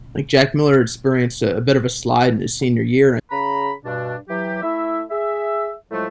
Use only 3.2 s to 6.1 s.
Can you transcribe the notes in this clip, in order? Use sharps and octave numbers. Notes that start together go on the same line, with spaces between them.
C#3 A#5 B5
G2 B2 D4
E3 F#3 G4
A3 E4 E5
G#4 E5
A2 F3 F#3 G#3 A3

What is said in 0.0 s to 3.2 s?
like Jack Miller experienced a, a, bit of a slide in his senior year, and